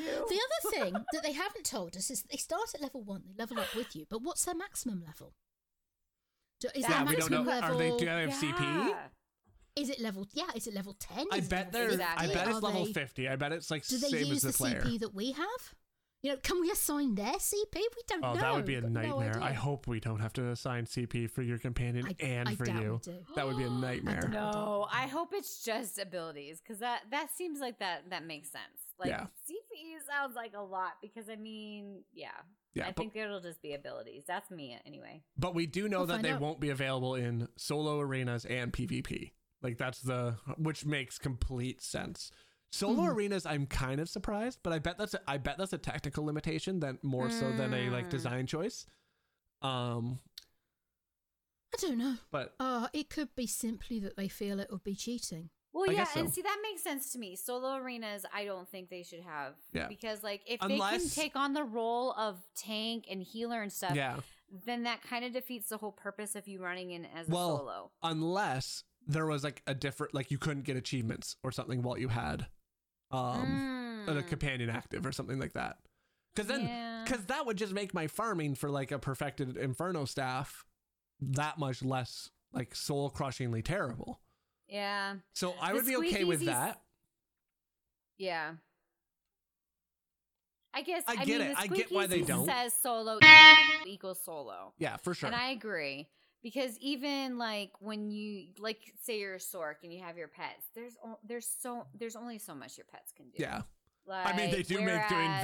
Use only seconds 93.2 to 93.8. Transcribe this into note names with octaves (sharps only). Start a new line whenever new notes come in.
D#4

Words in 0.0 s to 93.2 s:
The other thing that they haven't told us is that they start at level one, they level up with you, but what's their maximum level? Do- Is yeah, their we don't know. maximum Are they? level? Do they have CP? Is it level? Yeah, is it level ten? I bet they're. I bet it's Are level they- fifty. I bet it's like Do they same use as the the. CP that we have? You know, can we assign their CP? We don't Oh, know. that would be a We've no nightmare. I hope we don't have to assign CP for your companion I- and I for you. That would be a nightmare. No, I hope it's just abilities because that that seems like that that makes sense. Like Yeah. CP sounds like a lot because I mean, yeah, Yeah, I but- think it'll just be abilities. That's me anyway. But we do know We'll that they out. won't be available in solo arenas and PvP. Like that's the which makes complete sense. Solo Mm-hmm. arenas, I'm kind of surprised, but I bet that's a, I bet that's a technical limitation that more so than a like Mm. design choice. Um, I don't know. But Uh, it could be simply that they feel it would be cheating. Well, I yeah, so. and see that makes sense to me. Solo arenas, I don't think they should have. Yeah. Because like if they can take on the role of tank and healer and stuff, yeah. then that kind of defeats the whole purpose of you running in as a Well, solo. unless there was like a different, like you couldn't get achievements or something while you had um a companion active or something like that. Because then, Hmm. Yeah. because that would just make my farming for like a perfected Inferno staff that much less like soul crushingly terrible. Yeah. So I The would be okay with that. Yeah. I guess I I, get mean, it. I get why they don't. Says solo